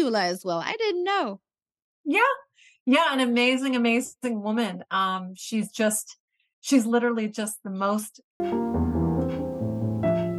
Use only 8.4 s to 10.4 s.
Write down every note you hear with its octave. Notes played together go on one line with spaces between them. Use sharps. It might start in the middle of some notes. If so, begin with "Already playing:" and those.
Already playing: G3 F4
A#3
E2
E3
C4
C4
A2
A2
F3 E5